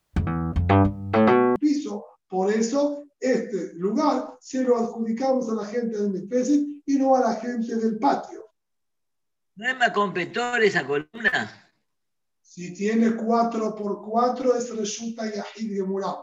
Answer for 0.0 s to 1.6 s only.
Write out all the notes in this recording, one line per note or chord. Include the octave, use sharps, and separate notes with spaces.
F2
E2
F2
G2
G2
A2
B2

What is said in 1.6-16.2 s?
piso. Por eso este lugar se lo adjudicamos a la gente del mirpeset y no a la gente del patio. ¿No es más completor esa columna? Si tiene 4 por 4 es resulta Yahid Gemurah.